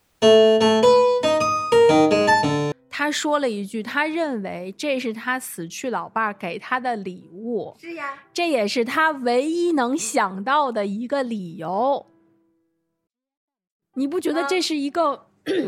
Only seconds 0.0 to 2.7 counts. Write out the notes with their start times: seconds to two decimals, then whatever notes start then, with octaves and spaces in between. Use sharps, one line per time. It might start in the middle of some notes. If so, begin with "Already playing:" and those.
0.22 A3
0.61 A3
0.83 B4
1.23 D#4
1.41 D#6
1.72 A#4
1.89 D#3
2.11 G#3
2.28 A5
2.43 D3